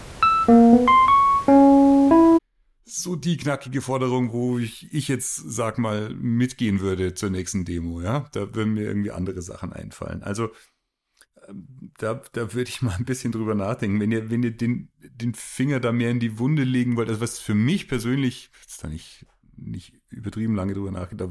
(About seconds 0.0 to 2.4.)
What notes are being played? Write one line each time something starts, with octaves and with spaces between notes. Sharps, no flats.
E6
A#3
B3
C6
C#6
C#4
E4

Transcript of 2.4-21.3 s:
so die knackige Forderung, wo ich, ich jetzt, sag mal, mitgehen würde zur nächsten Demo, ja. Da würden mir irgendwie andere Sachen einfallen. Also, ähm, da, da würde ich mal ein bisschen drüber nachdenken. Wenn ihr, wenn ihr den, den Finger da mehr in die Wunde legen wollt, also was für mich persönlich, jetzt da nicht nicht übertrieben lange drüber nachgedacht.